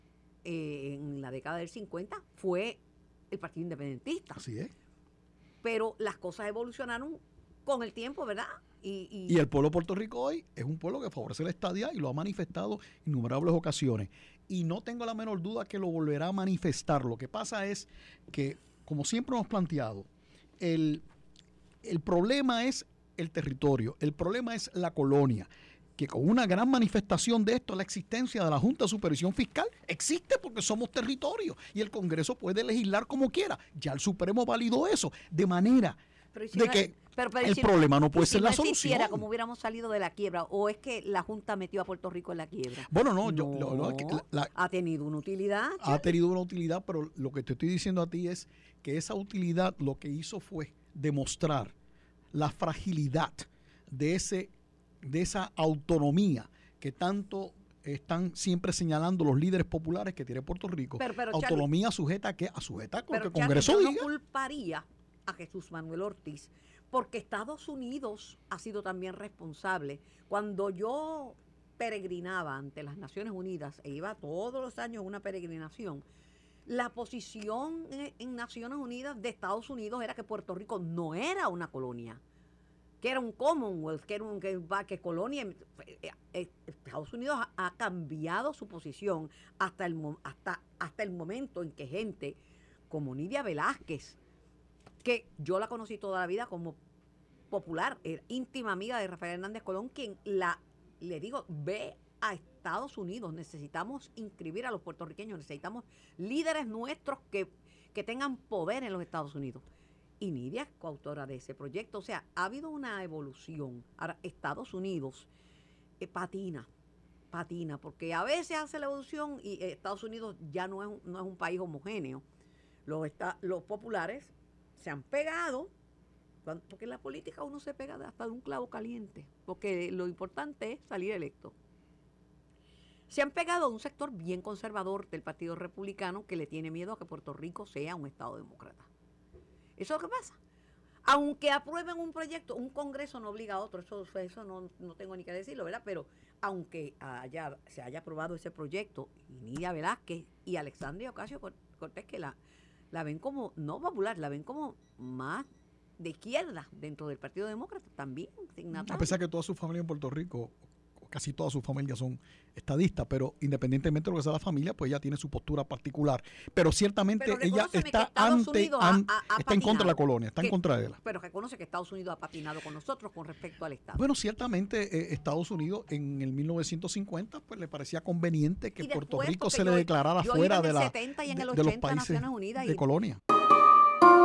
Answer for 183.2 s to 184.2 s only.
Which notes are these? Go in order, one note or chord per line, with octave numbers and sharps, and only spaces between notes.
D#5
D5
F4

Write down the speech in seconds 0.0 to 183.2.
eh, en la década del 50 fue el Partido Independentista. Así es. Pero las cosas evolucionaron con el tiempo, ¿verdad? Y, el pueblo Puerto Rico hoy es un pueblo que favorece la estadía y lo ha manifestado innumerables ocasiones y no tengo la menor duda que lo volverá a manifestar. Lo que pasa es que, como siempre hemos planteado, el, el problema es el territorio, el problema es la colonia que con una gran manifestación de esto, la existencia de la Junta de Supervisión Fiscal existe porque somos territorio y el Congreso puede legislar como quiera. Ya el Supremo validó eso, de manera de que el problema no puede ser la solución. como hubiéramos salido de la quiebra, o es que la Junta metió a Puerto Rico en la quiebra. Bueno, no, yo, ha tenido una utilidad. Ha tenido una utilidad, pero lo que te estoy diciendo a ti es que esa utilidad lo que hizo fue demostrar la fragilidad de ese de esa autonomía que tanto están siempre señalando los líderes populares que tiene Puerto Rico. autonomía sujeta a que a sujeta con que el Congreso yo no culparía a Jesús Manuel Ortiz porque Estados Unidos ha sido también responsable. Cuando yo peregrinaba ante las Naciones Unidas e iba todos los años una peregrinación, la posición en Naciones Unidas de Estados Unidos era que Puerto Rico no era una colonia que era un Commonwealth, que era un que, que colonia. Eh, eh, Estados Unidos ha, cambiado su posición hasta el, hasta, hasta el momento en que gente como Nidia Velázquez, que yo la conocí toda la vida como popular, íntima amiga de Rafael Hernández Colón, quien la, le digo, ve a Estados Unidos, necesitamos inscribir a los puertorriqueños, necesitamos líderes nuestros que, que tengan poder en los Estados Unidos y Nidia es coautora de ese proyecto. O sea, ha habido una evolución. Ahora, Estados Unidos eh, patina, patina, porque a veces hace la evolución y eh, Estados Unidos ya no es, no es un país homogéneo. Los, está, los populares se han pegado, porque en la política uno se pega hasta de un clavo caliente, porque lo importante es salir electo. Se han pegado a un sector bien conservador del Partido Republicano que le tiene miedo a que Puerto Rico sea un Estado demócrata. Eso es lo que pasa. Aunque aprueben un proyecto, un Congreso no obliga a otro, eso, eso no, tengo ni que decirlo, ¿verdad? Pero aunque haya, se haya aprobado ese proyecto, y Nidia Velázquez y Alexandria Ocasio Cortés, que la, la ven como, no popular, la ven como más de izquierda dentro del Partido Demócrata también. A pesar que toda su familia en Puerto Rico casi toda su familia son estadistas, pero independientemente de lo que sea la familia, pues ella tiene su postura particular. Pero ciertamente ella está ante, está en contra de la colonia, está en contra de ella. Pero reconoce que Estados Unidos ha patinado con nosotros con respecto al Estado. Bueno, ciertamente eh, Estados Unidos en el 1950 pues le parecía conveniente que Puerto Rico se le declarara fuera de, la, de, los países de colonia.